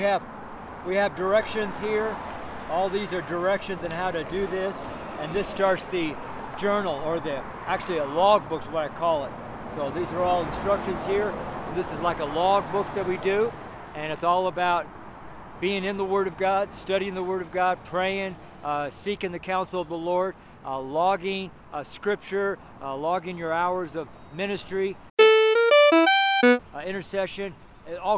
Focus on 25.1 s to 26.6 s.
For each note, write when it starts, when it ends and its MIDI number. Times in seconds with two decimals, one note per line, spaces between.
25.19 25.52 69
25.55 25.69 70
25.71 25.88 74
25.92 26.01 64
26.06 26.39 79
26.43 26.53 59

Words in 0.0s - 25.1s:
have we have directions here. All these are directions on how to do this, and this starts the journal or the actually a log book is what I call it. So these are all instructions here. This is like a log book that we do, and it's all about being in the Word of God, studying the Word of God, praying, uh, seeking the counsel of the Lord, uh, logging uh, scripture, uh, logging your hours of ministry,